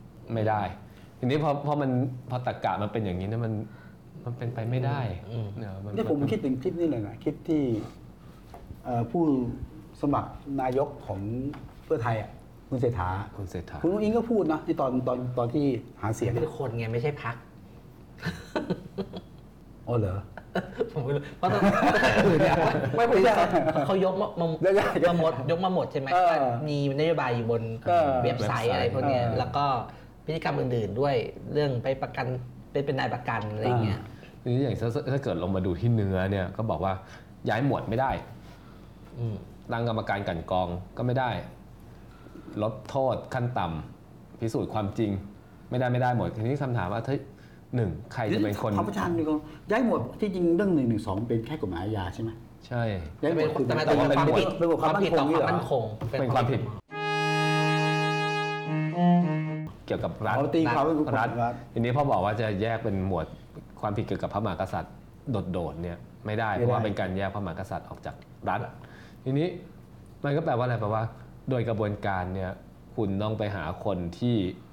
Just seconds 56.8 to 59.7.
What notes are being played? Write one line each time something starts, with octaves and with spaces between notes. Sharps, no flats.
D#3 G#4
D#3
F3
D#3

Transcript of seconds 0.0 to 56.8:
ไม่ได้ทีนี้พอพอมันพอตะกะมันเป็นอย่างนี้นะมันมันเป็นไปไม่ได้เนี่ยมันเนี่ยผมคิดถึงคลิปนี้เลยนะคลิปที่เอ่อผู้สมัครนายกของเพื่อไทยอะคุณเศรษฐาคุณเศรษฐาคุณอุ้งอิงก็พูดนะที่ตอนตอนตอนที่หาเสียงเป็นคนไงไม่ใช่พักอ๋อเหรอผมไม่รู้เพราะตอนเนี่ยไม่ผมจะเขายกมามาได้ได้ได้มาหมดยกมาหมดใช่ไหมเออว่ามีนโยบายอยู่บนเออเว็บไซต์อะไรพวกเนี้ยเออแล้วก็พฤติกรรมอื่นๆด้วยเรื่องไปประกันเป็นเป็นนายประกันอะไรเงี้ยทีนี้อย่างถ้าถ้าเกิดลงมาดูที่เนื้อเนี่ยก็บอกว่าย้ายหมวดไม่ได้อืมตั้งกรรมการกลันกรองก็ไม่ได้ลดโทษขั้นต่ำพิสูจน์ความจริงไม่ได้ไม่ได้หมดทีนี้คำถามว่าเฮ้ยหนึ่งใครจะเป็นคนขอประทานดีกว่าย้ายหมวดที่จริงเรื่องหนึ่งหนึ่งสองเป็นแค่กฎหมายอาญาใช่ไหมใช่ย้ายหมวดคือแต่มันแต่ว่าเป็นความหมวดผิดเป็นหมวดความผิดต่อมั่ความนมั่นคคงงเป็นความผิด